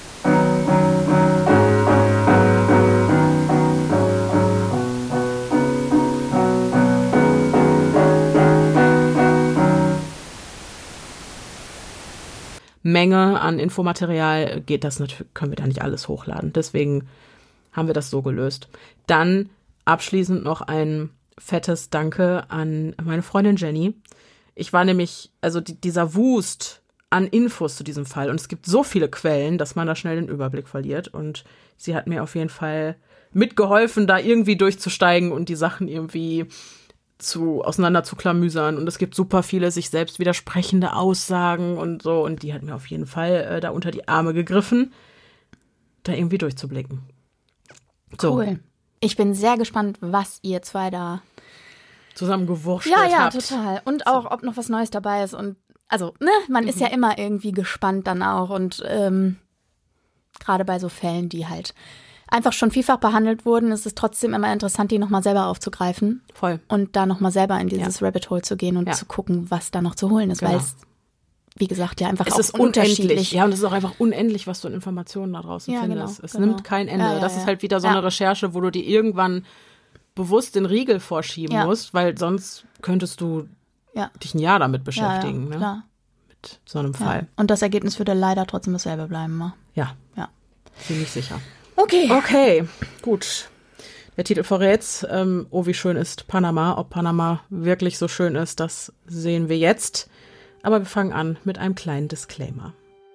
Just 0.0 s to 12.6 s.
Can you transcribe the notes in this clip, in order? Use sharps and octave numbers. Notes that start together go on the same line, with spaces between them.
D#3 F#3 B3 D#4
F#2 D#3 F#3
F#2 D#3 F#3
G#2 G#3 C#4 F#4
G#2 G#3 C#4 F#4
G#2 F#3 B3 F#4
G#2 F#3 B3 F#4
F#2 D#3 B3 F#4
F#2 D#3 B3 F#4
G#2 F#3 C#4 F#4
G#2 F#3 C#4 F#4
B2 B3 F#4
B2 B3 F#4
C#3 B3 D#4 F#4
C#3 B3 D#4 F#4
B2 F#3 B3 F#4
B2 F#3 B3 F#4
F#2 D#3 G#3 B3 F#4
F#2 D#3 G#3 B3 F#4
D#3 G#3 C#4 F#4
D#3 G#3 C#4 F#4
D#3 B3 F#4
D#3 B3 F#4
F#2 D#3 F#3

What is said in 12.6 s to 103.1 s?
Menge an Infomaterial geht das natürlich, können wir da nicht alles hochladen. Deswegen haben wir das so gelöst. Dann abschließend noch ein fettes Danke an meine Freundin Jenny. Ich war nämlich, also die, dieser Wust an Infos zu diesem Fall und es gibt so viele Quellen, dass man da schnell den Überblick verliert und sie hat mir auf jeden Fall mitgeholfen, da irgendwie durchzusteigen und die Sachen irgendwie zu auseinander zu klamüsern und es gibt super viele sich selbst widersprechende Aussagen und so und die hat mir auf jeden Fall äh, da unter die Arme gegriffen, da irgendwie durchzublicken. So. Cool. Ich bin sehr gespannt, was ihr zwei da zusammengewurschtelt Ja, ja, habt. total. Und auch, ob noch was Neues dabei ist. Und also, ne, man ist ja Mhm. immer irgendwie gespannt dann auch. Und ähm, gerade bei so Fällen, die halt einfach schon vielfach behandelt wurden, ist es trotzdem immer interessant, die nochmal selber aufzugreifen Voll. und da nochmal selber in dieses Rabbit Hole zu gehen und Ja. zu gucken, was da noch zu holen ist, weil Genau. es, wie gesagt, ja einfach Es auch ist unendlich. unterschiedlich. Ja, und es ist auch einfach unendlich, was du an Informationen da draußen Ja, findest. genau, es genau. nimmt kein Ende. Ja, ja, das ist ja. halt wieder so Ja. eine Recherche, wo du dir irgendwann bewusst den Riegel vorschieben Ja. musst, weil sonst könntest du Ja, dich ein Jahr damit ja, beschäftigen, ja, ne? klar. Mit so einem Ja. Fall. Und das Ergebnis würde leider trotzdem dasselbe bleiben. ne? Ja, Ja. ziemlich sicher. Okay. Okay, gut. Der Titel verrät's. Ähm, oh, wie schön ist Panama. Ob Panama wirklich so schön ist, das sehen wir jetzt. Aber wir fangen an mit einem kleinen Disclaimer.